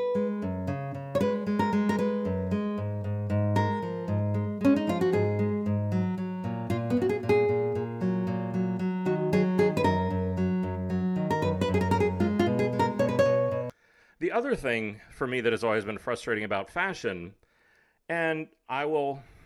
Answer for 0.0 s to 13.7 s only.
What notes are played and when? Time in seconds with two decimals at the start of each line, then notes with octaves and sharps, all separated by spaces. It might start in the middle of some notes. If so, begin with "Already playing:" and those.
Already playing: B4
0.15 G#3
0.42 F#2
0.67 C#3
0.95 C#3
1.15 C#5
1.21 G#3 B4
1.47 G#3
1.59 A#4
1.73 G#3
1.89 A#4
1.99 G#3 B4
2.25 F#2
2.51 G#3
2.78 G#2
3.04 G#2
3.30 G#2
3.56 G#3 A#4
3.82 F3
4.08 G#2
4.34 G#3
4.61 G#3 C#4
4.76 D#4
4.87 F3 F4
5.01 F#4
5.12 G#2 G#4
5.39 G#3
5.66 G#2
5.92 F#3
6.18 F#3
6.44 A#2
6.70 A#2 F4
6.90 B3
6.97 A#2 F#4
7.09 G#4
7.23 A#2
7.29 G#4
7.49 A#2
7.75 A#2
8.01 F#3
8.27 A#2
8.54 F#3
8.79 F#3
9.06 D#3 F#4
9.33 F#3 G#4
9.58 D#3 G#4
9.77 B4
9.84 F#2 A#4
10.10 F#2
10.37 F#3
10.63 F#2
10.90 F#3
11.16 D#3
11.31 A#4
11.42 F#2 B4
11.61 B4
11.68 F#2
11.74 G#4
11.81 A#4
11.91 F#2 A#4
12.00 G#4
12.20 G#3 F4
12.39 F4
12.46 B2
12.59 G#4
12.73 G#3
12.79 A#4
12.99 B2 C#5
13.09 B4
13.19 C#5
13.25 B2
13.51 B2